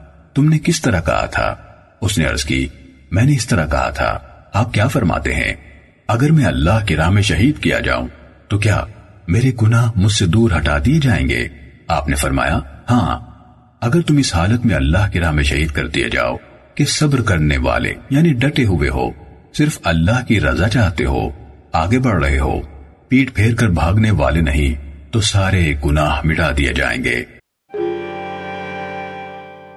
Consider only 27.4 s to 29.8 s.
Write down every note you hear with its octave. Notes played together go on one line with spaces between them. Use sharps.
F#2 D3 G3 F4 G#4 C5 G5